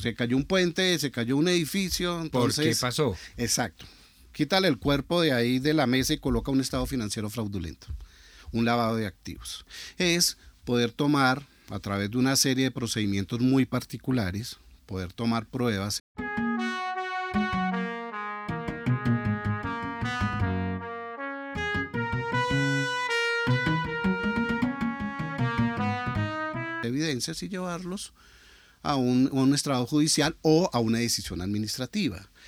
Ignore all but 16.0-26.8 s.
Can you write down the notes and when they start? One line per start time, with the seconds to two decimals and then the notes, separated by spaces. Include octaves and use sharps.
16.18 B3 G#4
16.37 A#3
16.56 F#4
16.95 F#4
17.34 G#3 F#4
17.52 F#3
17.71 A#3
18.10 G#3
18.48 E3 A#3
18.68 D#3
18.86 B2 G#3
19.05 A#2
19.25 G#2
19.45 G#2
19.63 F#2 A#3
19.82 F#2
20.01 A#2 B3
20.20 G#2
20.32 G#2
20.40 F#2 A#3
20.78 A#3
21.17 C#4
21.55 E2 G#4
21.74 F#2
21.93 A#2 A#4
22.12 B2
22.31 B2 B4
22.50 C#3
23.08 A#4
23.47 B2 B4
23.66 D#3
23.84 E3 A#4
24.04 F#3
24.23 G#3
24.36 A#3
24.49 A#3
24.62 B3 C#4
24.81 A#3
25.00 G#3
25.19 D#3
25.38 B2 A#3
25.58 A#2
25.77 G#2 B3
26.06 A#2
26.15 G#2 D#4
26.53 B2 E4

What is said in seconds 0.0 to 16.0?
Se cayó un puente, se cayó un edificio. ¿Por qué pasó? Exacto. Quítale el cuerpo de ahí de la mesa y coloca un estado financiero fraudulento, un lavado de activos. Es poder tomar, a través de una serie de procedimientos muy particulares, poder tomar pruebas,